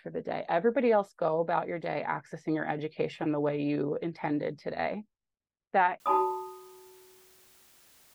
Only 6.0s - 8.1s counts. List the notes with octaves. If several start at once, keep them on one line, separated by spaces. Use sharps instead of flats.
F#4 A5 B5 D#6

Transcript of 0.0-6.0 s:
for the day. Everybody else go about your day accessing your education the way you intended today. That